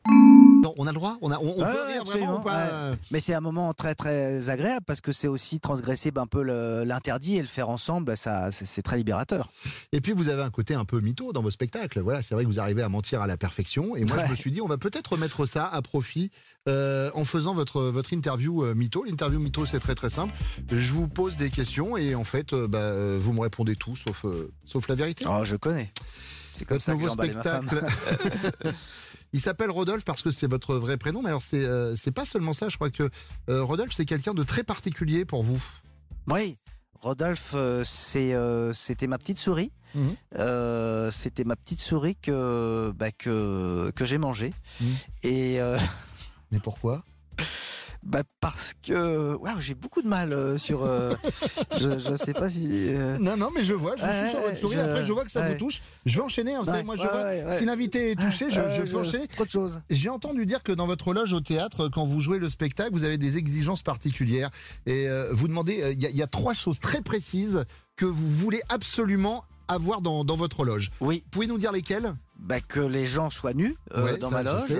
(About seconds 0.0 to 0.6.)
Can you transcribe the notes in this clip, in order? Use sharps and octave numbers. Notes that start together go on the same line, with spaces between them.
A3 B3 C#4